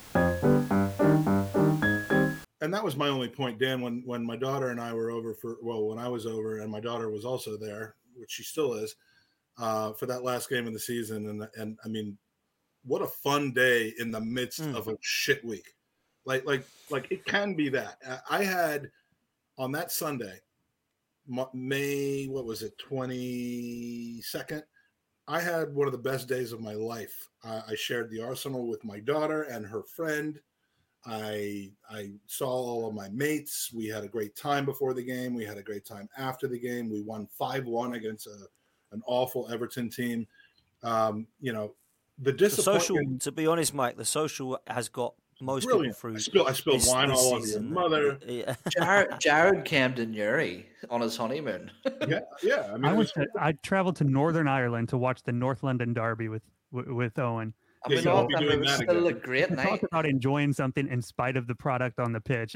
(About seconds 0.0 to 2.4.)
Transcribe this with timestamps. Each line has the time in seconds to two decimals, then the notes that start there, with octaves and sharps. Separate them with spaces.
0.15 F2 G#6
0.42 D3 G3 B3
0.71 G2
0.99 D#3 G3 D4
1.27 G2
1.54 D#3 G3 D4
1.82 G#2 G#6
2.10 D#3 G3 C4 G#6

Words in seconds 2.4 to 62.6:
and that was my only point, Dan. When when my daughter and I were over for well, when I was over and my daughter was also there, which she still is, uh, for that last game of the season, and and I mean, what a fun day in the midst Mm. of a shit week. Like like like it can be that. Uh, I had on that Sunday, May what was it twenty second. I had one of the best days of my life. I, I shared the arsenal with my daughter and her friend. I I saw all of my mates. We had a great time before the game. We had a great time after the game. We won five one against a, an awful Everton team. Um, you know, the the social, to be honest, Mike, the social has got most Brilliant. people I spilled, I spilled this- wine this all over your mother. Yeah. Jared, Jared Camden Yuri on his honeymoon. Yeah, yeah. I mean, I went was- to, I traveled to Northern Ireland to watch the North London Derby with with, with Owen. I Yeah, mean, you all won't be doing it was that still a great great Talk about enjoying something in spite of the product on the pitch.